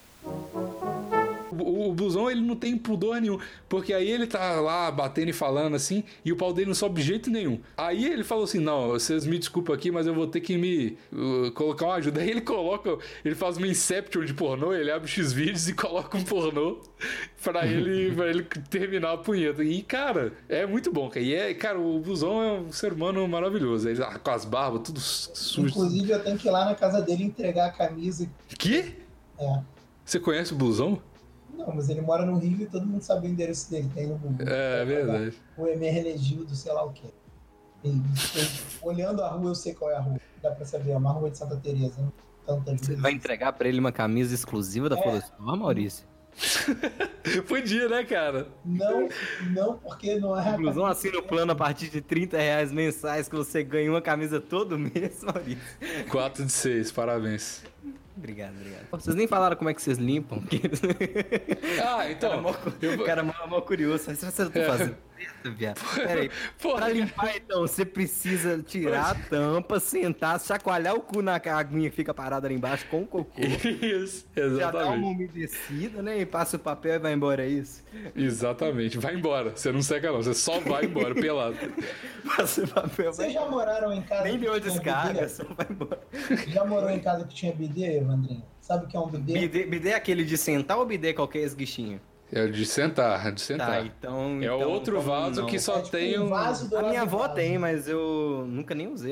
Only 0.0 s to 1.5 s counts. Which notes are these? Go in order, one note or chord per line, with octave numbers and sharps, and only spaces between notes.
F#2 D#3 F#3 D#4
A2 F#3 A3 E4
G#2 D#3 G#3 F#4
A2 E3 G#3 A4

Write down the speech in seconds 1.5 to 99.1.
o, o ele não tem pudor nenhum. Porque aí ele tá lá batendo e falando assim, e o pau dele não sobe de jeito nenhum. Aí ele falou assim: não, vocês me desculpem aqui, mas eu vou ter que me uh, colocar uma ajuda. Aí ele coloca, ele faz uma Inception de pornô, ele abre X vídeos e coloca um pornô pra ele, pra ele terminar a punheta. E, cara, é muito bom, cara. E é, cara, o blusão é um ser humano maravilhoso. Ele ah, com as barbas, tudo sujo. Inclusive, eu tenho que ir lá na casa dele entregar a camisa. Que? É. Você conhece o blusão? Não, mas ele mora no Rio e todo mundo sabe o endereço dele. Tem no Google. É, verdade. O MR Legildo, sei lá o quê. E, olhando a rua, eu sei qual é a rua. Dá pra saber, é uma rua de Santa Teresa. Né? Você vai entregar pra ele uma camisa exclusiva da É. Florestore, Maurício? Podia, né, cara? Não, não, porque não é. camisa assina o plano a partir de 30 reais mensais que você ganha uma camisa todo mês, Maurício. 4 de 6, parabéns. Obrigado, obrigado. Vocês nem falaram como é que vocês limpam. que- Ah, então. Cara, mó, eu cara, mó, mó curioso. Mas você tá fazendo isso, viado? Peraí. Porra, Pra limpar, então, você precisa tirar a tampa, sentar, chacoalhar o cu na aguinha que fica parada ali embaixo com o cocô. Isso, Já dá uma exatamente. umedecida, né? E passa o papel e vai embora, é isso? Exatamente. Vai embora. Você não seca, não. Você só vai embora, pelado. Passa o papel, Vocês já moraram em casa Nem que deu descarga, só vai embora. Já morou em casa que tinha bidê, Evandrinho? Sabe o que é um bidê? Bidê, bidê é aquele de sentar ou bidê é qualquer esguichinho? É de sentar, de sentar. Tá, então. É então, outro então vaso não. que só É tipo tem um vaso do A minha avó vaso. tem, mas eu nunca nem usei.